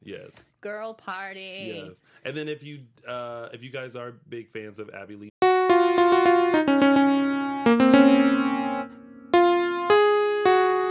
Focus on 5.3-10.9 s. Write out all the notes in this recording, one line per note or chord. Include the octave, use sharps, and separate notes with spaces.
F#4
F4
F4
F#4
F4
D#4
C#4
C#4
C#4
A#3
C4
C#4
F4
G#4
F#4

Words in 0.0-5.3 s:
yes. Girl Party. Yes, and then if you uh, if you guys are big fans of Abby Lee